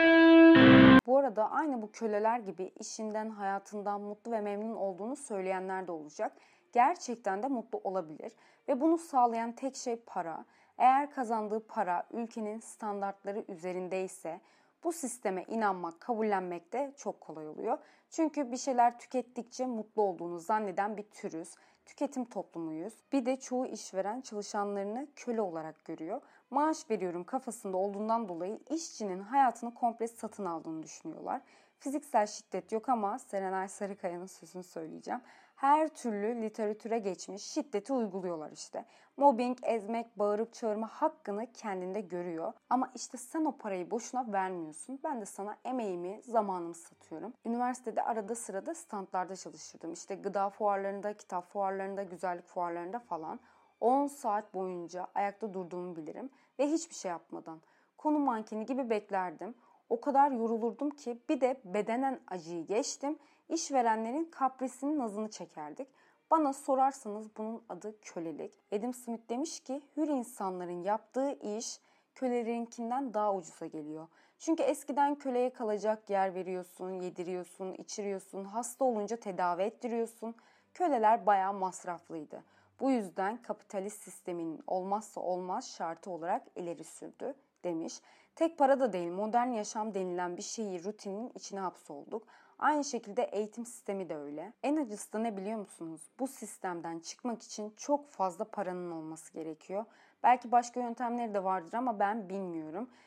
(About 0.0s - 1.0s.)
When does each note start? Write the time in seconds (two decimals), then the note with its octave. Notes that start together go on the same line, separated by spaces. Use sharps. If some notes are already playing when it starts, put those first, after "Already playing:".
Already playing: E4
0.56 A2 C4
0.61 G3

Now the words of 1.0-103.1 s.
Bu arada aynı bu köleler gibi işinden, hayatından mutlu ve memnun olduğunu söyleyenler de olacak. Gerçekten de mutlu olabilir. Ve bunu sağlayan tek şey para. Eğer kazandığı para ülkenin standartları üzerindeyse bu sisteme inanmak, kabullenmek de çok kolay oluyor. Çünkü bir şeyler tükettikçe mutlu olduğunu zanneden bir türüz. Tüketim toplumuyuz. Bir de çoğu işveren çalışanlarını köle olarak görüyor. Maaş veriyorum kafasında olduğundan dolayı işçinin hayatını komple satın aldığını düşünüyorlar. Fiziksel şiddet yok ama Serenay Sarıkaya'nın sözünü söyleyeceğim. Her türlü literatüre geçmiş şiddeti uyguluyorlar işte. Mobbing, ezmek, bağırıp çağırma hakkını kendinde görüyor. Ama işte sen o parayı boşuna vermiyorsun. Ben de sana emeğimi, zamanımı satıyorum. Üniversitede arada sırada standlarda çalışırdım. İşte gıda fuarlarında, kitap fuarlarında, güzellik fuarlarında falan. 10 saat boyunca ayakta durduğumu bilirim ve hiçbir şey yapmadan. Konu mankeni gibi beklerdim. O kadar yorulurdum ki bir de bedenen acıyı geçtim. İşverenlerin kaprisinin nazını çekerdik. Bana sorarsanız bunun adı kölelik. Adam Smith demiş ki hür insanların yaptığı iş kölelerinkinden daha ucuza geliyor. Çünkü eskiden köleye kalacak yer veriyorsun, yediriyorsun, içiriyorsun, hasta olunca tedavi ettiriyorsun. Köleler bayağı masraflıydı. Bu yüzden kapitalist sistemin olmazsa olmaz şartı olarak ileri sürdü demiş. Tek para da değil modern yaşam denilen bir şeyi rutinin içine hapsolduk. Aynı şekilde eğitim sistemi de öyle. En acısı da ne biliyor musunuz? Bu sistemden çıkmak için çok fazla paranın olması gerekiyor. Belki başka yöntemleri de vardır ama ben bilmiyorum.